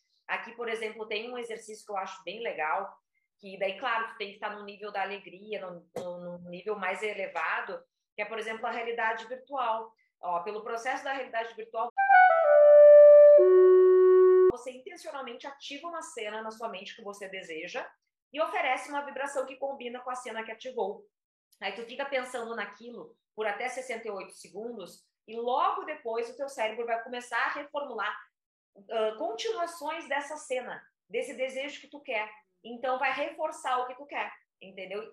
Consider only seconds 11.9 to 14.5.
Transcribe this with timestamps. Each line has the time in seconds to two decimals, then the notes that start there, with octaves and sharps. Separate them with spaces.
11.98 G5
12.10 G5
12.13 F#5
12.29 E5
12.44 D5
13.38 F#4